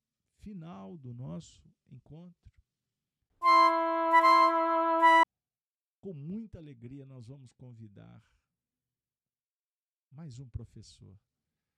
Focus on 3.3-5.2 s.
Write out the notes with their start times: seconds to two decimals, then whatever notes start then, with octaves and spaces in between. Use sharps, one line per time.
3.44 E4 C6
4.12 B5
4.22 C6
5.01 B5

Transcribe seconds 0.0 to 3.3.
final do nosso encontro.